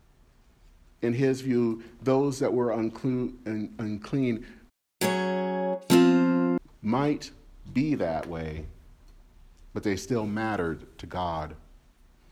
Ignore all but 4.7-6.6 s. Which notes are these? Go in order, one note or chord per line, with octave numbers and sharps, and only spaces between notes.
F#3 C#4 G#4 C#5
F3 C4 F4 C5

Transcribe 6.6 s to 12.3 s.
might be that way, but they still mattered to God.